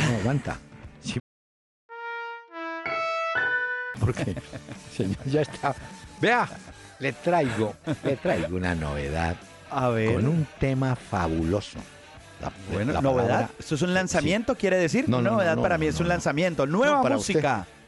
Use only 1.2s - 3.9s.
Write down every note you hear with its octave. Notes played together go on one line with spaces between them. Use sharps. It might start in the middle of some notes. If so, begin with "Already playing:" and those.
A#4
E4
E5 C#7
B4 F#6 A6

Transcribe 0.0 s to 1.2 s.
no aguanta. Sí,